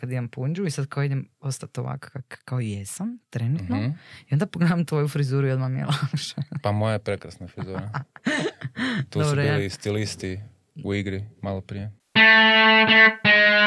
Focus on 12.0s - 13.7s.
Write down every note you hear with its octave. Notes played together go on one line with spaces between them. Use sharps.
A3
A3
G#3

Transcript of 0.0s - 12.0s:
kad imam punđu i sad kao idem ostati ovako kak, kao jesam, trenutno. Mhm. I onda pogledam tvoju frizuru i odmah mi je lakše. Pa moja je prekrasna frizura. Tu su Dobro, ja- bili stilisti u igri malo prije.